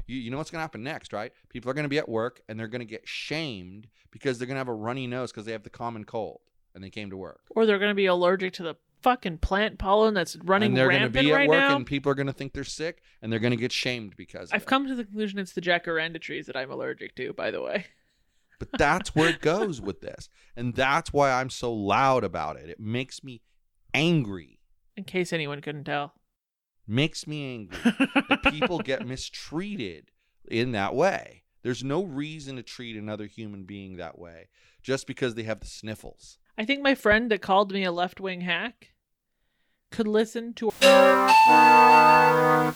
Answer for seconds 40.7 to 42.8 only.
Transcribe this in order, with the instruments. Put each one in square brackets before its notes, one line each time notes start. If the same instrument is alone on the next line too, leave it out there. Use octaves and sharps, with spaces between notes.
[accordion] G3 C4 [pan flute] C#5
[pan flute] A5
[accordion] D#3 B3